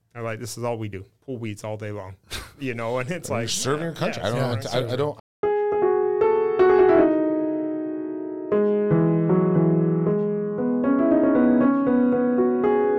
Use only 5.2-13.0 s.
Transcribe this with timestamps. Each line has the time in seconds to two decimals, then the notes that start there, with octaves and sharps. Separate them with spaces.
5.43 G#4
5.72 G#4
5.82 F#4
6.21 A4
6.59 F#4
6.69 G#4
6.79 F#4
6.89 E4
6.98 D#4
8.52 G#3
8.90 E3
9.29 F#3
9.55 E3
10.06 G#3
10.58 B3
10.84 C#4
10.99 E4
11.11 D#4
11.23 C#4
11.35 B3
11.61 C#4
11.87 B3
12.12 B3
12.38 F#4
12.64 G#4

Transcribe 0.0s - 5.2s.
They're like, this is all we do: pull weeds all day long, you know. And it's like You're serving your country. yeah, I don't. yeah, know I, I don't.